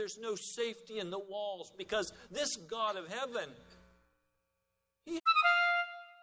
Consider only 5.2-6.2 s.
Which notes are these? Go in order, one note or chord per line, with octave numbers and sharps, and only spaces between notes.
E6
D#6
F5